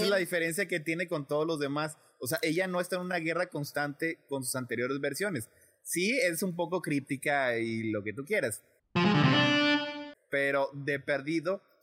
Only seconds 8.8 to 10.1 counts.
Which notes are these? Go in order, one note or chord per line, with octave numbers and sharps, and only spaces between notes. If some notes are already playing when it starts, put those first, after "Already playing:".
F3
G#3
D3
C3
D4